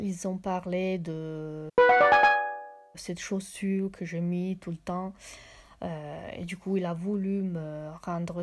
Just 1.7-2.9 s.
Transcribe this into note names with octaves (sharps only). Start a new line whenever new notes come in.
B4
F#5
D5
G#5
G#5